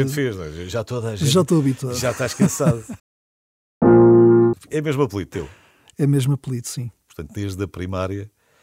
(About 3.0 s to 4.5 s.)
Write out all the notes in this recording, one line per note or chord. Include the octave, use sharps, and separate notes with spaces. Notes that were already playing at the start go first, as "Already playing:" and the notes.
A#2 F3 G#3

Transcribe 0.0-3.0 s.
gente fez, não é? Já toda a gente. Já estou habituado. Já estás cansado.